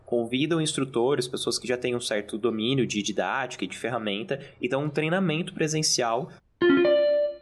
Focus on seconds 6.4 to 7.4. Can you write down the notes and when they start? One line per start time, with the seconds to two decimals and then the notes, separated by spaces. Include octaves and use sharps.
6.62 F4
6.69 C#4
6.77 F4
6.85 D5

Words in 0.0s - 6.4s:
convidam instrutores, pessoas que já têm um certo domínio de didática e de ferramenta, e dão um treinamento presencial.